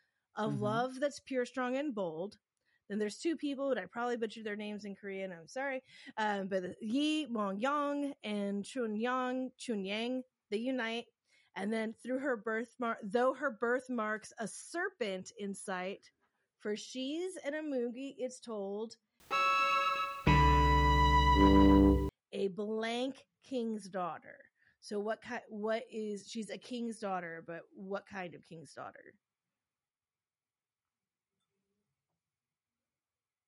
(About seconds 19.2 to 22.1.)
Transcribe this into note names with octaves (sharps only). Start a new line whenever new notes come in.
C#5 E6
C2 D3 B5
G2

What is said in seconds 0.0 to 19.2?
a Mhm. love that's pure, strong, and bold. Then there's two people, and I probably butchered their names in Korean. I'm sorry, um, but Yi Wong Yang and Chun Yang Chun Yang they unite, and then through her birthmark, though her birthmarks a serpent in sight, for she's an Amugi, it's told